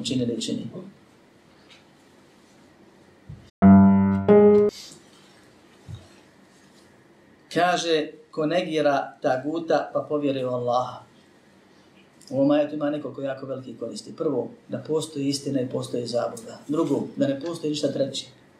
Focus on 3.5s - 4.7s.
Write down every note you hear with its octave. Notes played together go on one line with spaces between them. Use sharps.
G2
G#3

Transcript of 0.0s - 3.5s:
činili čini.